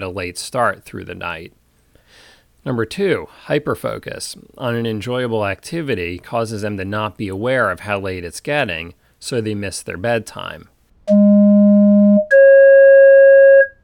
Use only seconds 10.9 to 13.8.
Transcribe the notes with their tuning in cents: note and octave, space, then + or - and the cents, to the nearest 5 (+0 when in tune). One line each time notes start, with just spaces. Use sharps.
G#3 -25
C#5 -25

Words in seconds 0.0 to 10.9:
a late start through the night. Number two, hyperfocus on an enjoyable activity causes them to not be aware of how late it's getting, so they miss their bedtime.